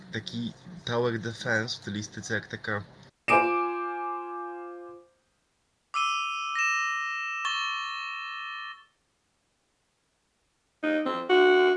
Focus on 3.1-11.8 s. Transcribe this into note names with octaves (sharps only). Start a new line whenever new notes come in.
F4 C5 G#5 D6 D7 E7
D6 E6 D#7 G7
A#6 E7
C#6 A6 G7
D#4
C4
F#4